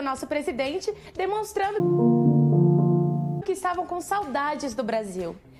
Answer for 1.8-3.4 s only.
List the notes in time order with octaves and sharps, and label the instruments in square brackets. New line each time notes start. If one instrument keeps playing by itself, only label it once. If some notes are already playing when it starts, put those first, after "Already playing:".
Already playing: [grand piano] D3 F3 F4
A#3
D3
F3
F4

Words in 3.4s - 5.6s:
que estavam com saudades do Brasil.